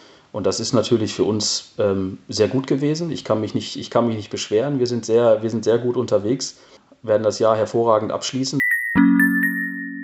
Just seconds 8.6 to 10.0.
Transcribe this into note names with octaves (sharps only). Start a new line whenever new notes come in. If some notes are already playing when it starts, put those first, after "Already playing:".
Already playing: A#6 B6
A#6
F#3 A#3 C#4
A6
A#6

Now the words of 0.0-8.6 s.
Und das ist natürlich für uns ähm, sehr gut gewesen. Ich kann, mich nicht, ich kann mich nicht beschweren. Wir sind, sehr, wir sind sehr gut unterwegs, werden das Jahr hervorragend abschließen.